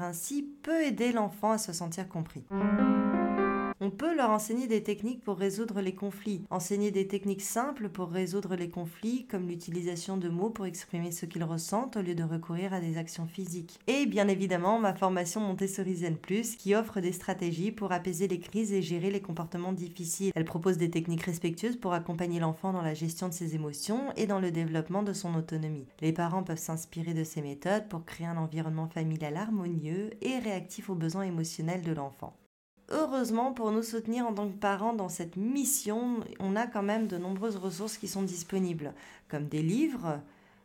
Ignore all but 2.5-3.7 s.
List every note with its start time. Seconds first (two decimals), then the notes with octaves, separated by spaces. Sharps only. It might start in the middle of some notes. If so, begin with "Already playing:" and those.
Already playing: G3
2.61 G#3
2.78 C4
3.13 F4
3.38 G4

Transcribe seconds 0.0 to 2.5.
ainsi, peut aider l'enfant à se sentir compris.